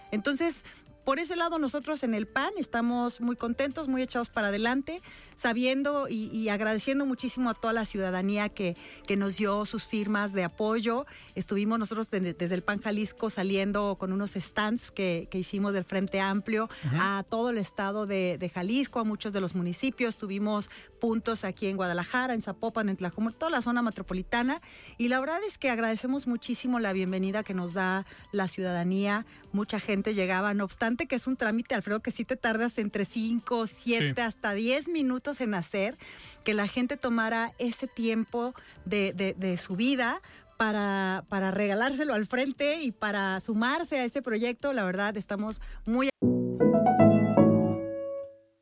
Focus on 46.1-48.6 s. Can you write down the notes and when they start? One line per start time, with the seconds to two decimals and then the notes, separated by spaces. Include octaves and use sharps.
46.22 B1 B2 F#3 B3
46.60 A1 A2 G#3 B3 B4
46.73 E5
46.86 F#5
46.98 A1 A2 G#3 B3 E5
47.37 A1 G#2 F#3 A3 C#5